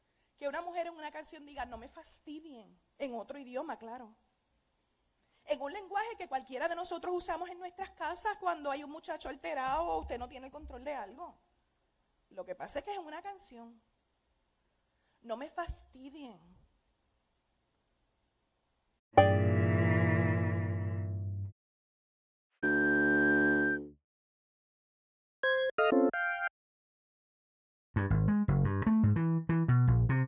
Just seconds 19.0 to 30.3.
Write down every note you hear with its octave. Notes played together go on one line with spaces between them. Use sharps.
G2 A#2 E3 G#4 D5 G5
D2 G6
C5 G#6
A4 D#5 F5 D#6 F6
C4 C#4 F4 A4
F5 G5
G2
G#1
G#3
F#1
G2
A3
G#2
E3
E3
B2
A#1
C3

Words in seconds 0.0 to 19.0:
que una mujer en una canción diga, no me fastidien, en otro idioma, claro. En un lenguaje que cualquiera de nosotros usamos en nuestras casas cuando hay un muchacho alterado o usted no tiene el control de algo. Lo que pasa es que es una canción. No me fastidien.